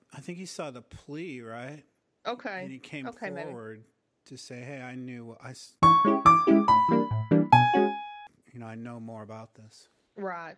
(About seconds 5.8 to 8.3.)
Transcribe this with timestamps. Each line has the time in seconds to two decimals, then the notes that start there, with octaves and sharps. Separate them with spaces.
5.82 E3 C#6
6.05 G#3 C#4 E4 G4
6.25 E3 D6
6.47 G#3 C#4 E4 G4
6.68 A2 B5
6.88 E3 G3 A#3 D4
7.11 A2
7.31 E3 G3 A#3 D4
7.52 B2 G#5
7.73 G#3 C#4 F#4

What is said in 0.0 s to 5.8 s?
I think he saw the plea, right? Okay. And he came okay, forward maybe. to say, "Hey, I knew I,